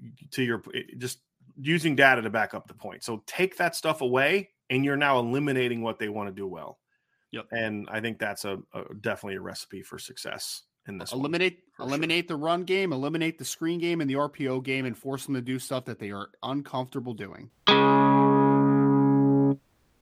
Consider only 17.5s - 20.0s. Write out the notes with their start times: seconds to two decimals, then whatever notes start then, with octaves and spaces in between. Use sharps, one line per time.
17.68 C#3 G#3